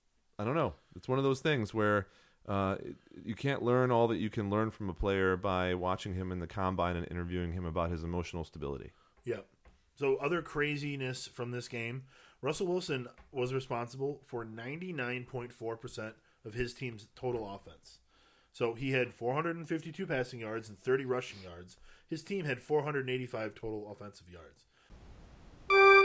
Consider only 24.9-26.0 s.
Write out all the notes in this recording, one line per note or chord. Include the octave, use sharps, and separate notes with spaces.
G4 D6